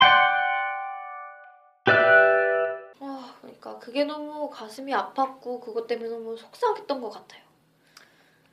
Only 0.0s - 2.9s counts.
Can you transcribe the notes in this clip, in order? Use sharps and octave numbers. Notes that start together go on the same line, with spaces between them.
D5 F#5 G5 C6
G4 B4 D5 E5 F#6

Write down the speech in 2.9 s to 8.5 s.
아, 그러니까 그게 너무 가슴이 아팠고 그것 때문에 너무 속상했던 것 같아요.